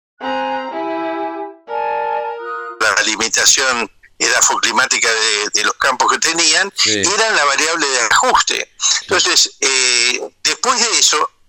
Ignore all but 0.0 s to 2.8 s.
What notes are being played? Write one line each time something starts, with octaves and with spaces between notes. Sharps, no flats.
C4 G#5 A#5 F#6
E4 G4 G#5
A#4 D5 G#5 A5
F4 D#6 F#6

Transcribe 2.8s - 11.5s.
la limitación edafoclimática de, de los campos que tenían, eran la variable de ajuste. Entonces, eh, después de eso,